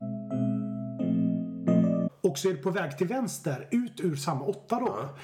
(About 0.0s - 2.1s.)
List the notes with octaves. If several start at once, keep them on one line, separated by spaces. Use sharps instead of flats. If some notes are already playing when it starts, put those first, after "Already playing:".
Already playing: B2 G#3 C4 E5
B2 G#3 C4 E5
A#2 F3 A3 C4 D#5
A#2 F3 A3 C4 D#5
D5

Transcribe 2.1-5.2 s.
Och så är du på väg till vänster ut ur samma åtta då.